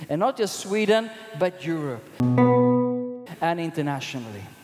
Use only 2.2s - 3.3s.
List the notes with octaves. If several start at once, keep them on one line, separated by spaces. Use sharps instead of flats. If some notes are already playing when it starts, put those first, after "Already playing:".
Already playing: B2
B3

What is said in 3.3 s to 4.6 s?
and internationally.